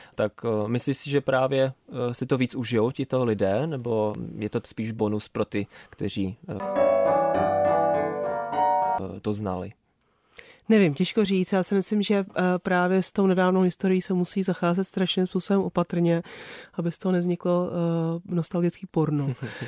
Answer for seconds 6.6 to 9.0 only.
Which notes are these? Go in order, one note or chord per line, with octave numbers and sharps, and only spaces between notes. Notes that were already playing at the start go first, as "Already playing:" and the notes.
Already playing: G3 B3
G2 C#5 E5
E3 B3 D4
G2 D5 F#5
E3 B3 D4
D3
G3 A#3
D3 F#5 A#5
A#3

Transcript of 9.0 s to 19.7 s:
to znali? Nevím, těžko říct. Já si myslím, že eh, právě s tou nedávnou historií se musí zacházet strašným způsobem opatrně, aby z toho nevzniklo uh, nostalgický porno.